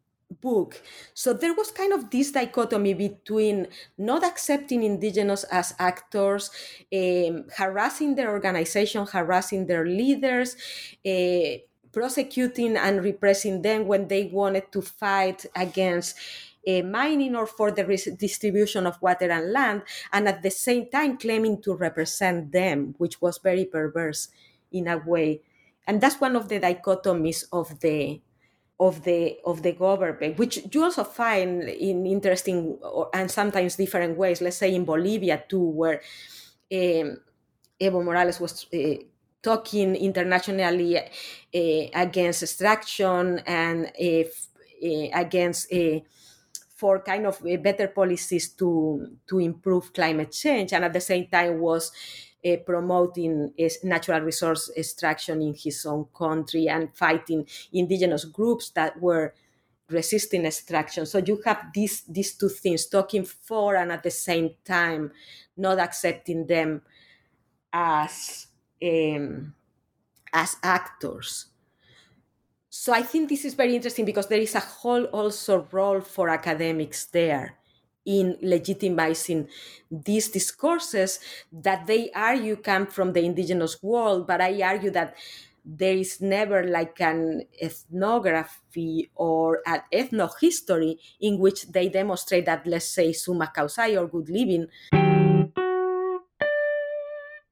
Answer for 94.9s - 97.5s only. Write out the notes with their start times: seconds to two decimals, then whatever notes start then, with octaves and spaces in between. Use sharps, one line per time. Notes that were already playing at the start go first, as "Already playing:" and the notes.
94.93 D#3 F#3 G4 G5
95.57 F#4
96.42 D5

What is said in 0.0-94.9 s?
book. So there was kind of this dichotomy between not accepting indigenous as actors, um, harassing their organization, harassing their leaders. Uh, prosecuting and repressing them when they wanted to fight against uh, mining or for the distribution of water and land, and at the same time claiming to represent them, which was very perverse in a way. And that's one of the dichotomies of the of the of the government, which you also find in interesting and sometimes different ways. Let's say in Bolivia too, where um, Evo Morales was uh, talking internationally uh, against extraction and uh, against for kind of better policies to to improve climate change, and at the same time was uh, promoting uh, natural resource extraction in his own country and fighting indigenous groups that were resisting extraction. So you have these these two things talking for and at the same time not accepting them as um, as actors. So I think this is very interesting because there is a whole also role for academics there in legitimizing these discourses that they argue come from the indigenous world, but I argue that there is never like an ethnography or an ethnohistory in which they demonstrate that, let's say, sumak kawsay or good living